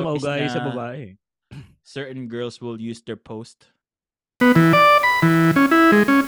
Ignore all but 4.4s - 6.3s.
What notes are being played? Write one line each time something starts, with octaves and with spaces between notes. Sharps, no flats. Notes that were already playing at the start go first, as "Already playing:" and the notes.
B3
E3
D5
B5
E3
C#4
E4
G#3
C#4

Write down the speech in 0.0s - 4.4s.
na sa babae. certain girls will use their post,